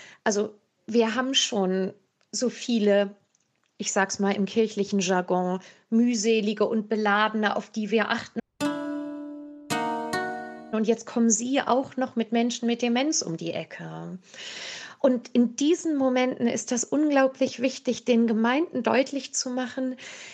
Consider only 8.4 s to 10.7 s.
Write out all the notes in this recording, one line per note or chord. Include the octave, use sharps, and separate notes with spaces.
D4 E4
A#3 D#4 F#5
F#4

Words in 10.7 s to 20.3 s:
Und jetzt kommen Sie auch noch mit Menschen mit Demenz um die Ecke. Und in diesen Momenten ist das unglaublich wichtig, den Gemeinden deutlich zu machen,